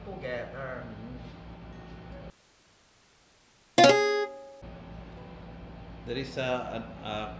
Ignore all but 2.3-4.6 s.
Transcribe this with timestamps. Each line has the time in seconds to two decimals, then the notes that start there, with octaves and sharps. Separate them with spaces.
3.78 F4
3.84 C#4
3.89 G#4